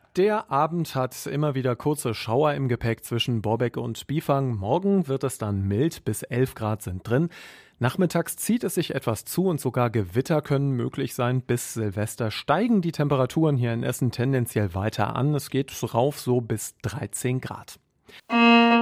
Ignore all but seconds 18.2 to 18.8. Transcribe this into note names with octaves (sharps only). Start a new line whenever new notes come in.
A#3